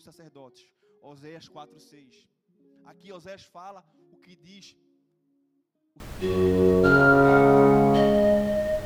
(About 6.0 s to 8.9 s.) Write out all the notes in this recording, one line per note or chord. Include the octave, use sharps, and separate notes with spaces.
F#2 F#4
C#3 F6
G#3 F#5
D#5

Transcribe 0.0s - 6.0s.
sacerdotes. Oséias 4:6. Aqui Oséias fala o que diz o